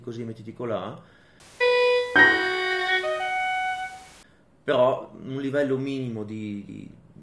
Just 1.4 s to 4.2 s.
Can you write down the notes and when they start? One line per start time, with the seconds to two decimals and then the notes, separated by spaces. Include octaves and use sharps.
1.60 B4
2.16 F#4 G6 A#6
3.03 D#5
3.20 F#5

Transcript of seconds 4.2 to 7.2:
però un livello minimo di, di,